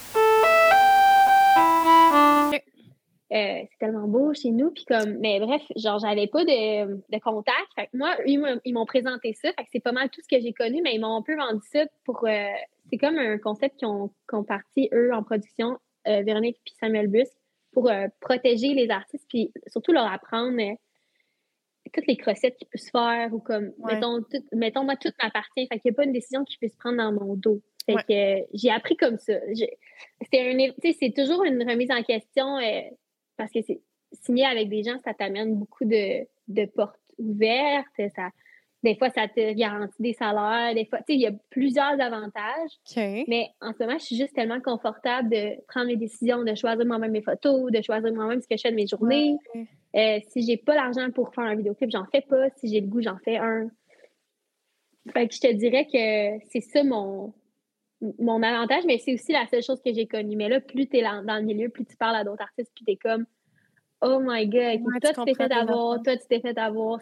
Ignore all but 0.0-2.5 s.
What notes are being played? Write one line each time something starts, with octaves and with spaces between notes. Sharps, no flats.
A4
E5
G5
G5
E4
E4
D4